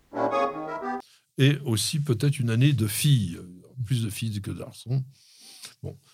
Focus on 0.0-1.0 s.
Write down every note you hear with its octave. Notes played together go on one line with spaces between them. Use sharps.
A#2 G3 A#3 C#4 D4 E4
F2 A#3 G#4 C#5 C#6 D#6
D#3
E4 A#4 E5
B3 G4